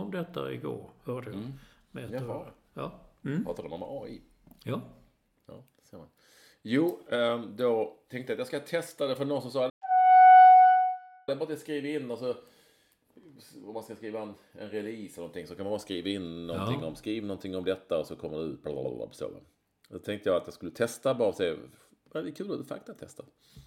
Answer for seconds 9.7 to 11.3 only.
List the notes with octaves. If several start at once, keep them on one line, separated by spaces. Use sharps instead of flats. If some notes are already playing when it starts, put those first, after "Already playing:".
F#5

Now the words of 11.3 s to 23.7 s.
det är bara att skriva in och så om man ska skriva en, en release eller någonting så kan man bara skriva in någonting Ja. om, skriv någonting om detta och så kommer det ut. Blablabla, så. Då tänkte jag att jag skulle testa bara och se, det är kul att faktatesta.